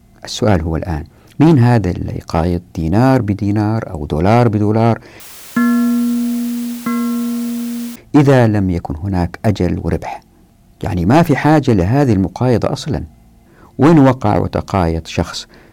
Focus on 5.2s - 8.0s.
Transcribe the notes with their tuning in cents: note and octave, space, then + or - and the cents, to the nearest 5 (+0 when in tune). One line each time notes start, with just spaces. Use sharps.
A#3 +45
A#3 +30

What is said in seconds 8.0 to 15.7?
إذا لم يكن هناك أجل وربح. يعني ما في حاجة لهذه المقايضة أصلا. وإن وقع وتقايض شخص